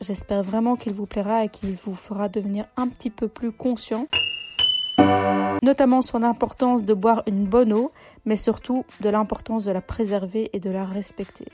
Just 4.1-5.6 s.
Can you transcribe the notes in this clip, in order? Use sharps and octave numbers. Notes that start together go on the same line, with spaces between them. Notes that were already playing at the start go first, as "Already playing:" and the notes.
E7 F7
F#7
G2 D4 F#5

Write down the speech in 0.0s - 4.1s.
J'espère vraiment qu'il vous plaira et qu'il vous fera devenir un petit peu plus conscient,